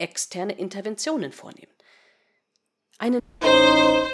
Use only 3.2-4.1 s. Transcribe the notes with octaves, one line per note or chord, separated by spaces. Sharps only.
A1 C#4 D#4 C5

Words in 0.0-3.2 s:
externe Interventionen vornehmen? Eine